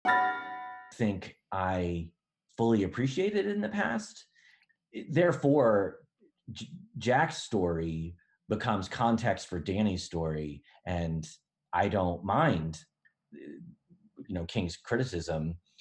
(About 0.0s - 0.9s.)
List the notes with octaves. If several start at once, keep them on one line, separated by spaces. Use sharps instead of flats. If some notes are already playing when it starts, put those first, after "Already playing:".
F#5 B5 F6 A6 A#6